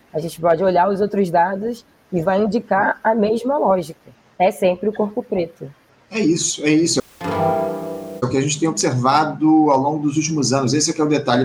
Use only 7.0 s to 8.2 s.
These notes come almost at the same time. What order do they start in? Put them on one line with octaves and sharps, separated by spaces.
F3 G2 A#3 E3 G3